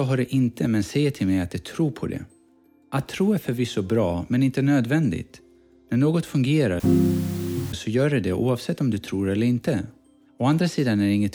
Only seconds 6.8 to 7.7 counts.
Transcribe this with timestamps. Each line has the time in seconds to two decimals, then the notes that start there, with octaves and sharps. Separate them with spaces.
6.83 G2 E3 G3 C4 F4
7.57 C#3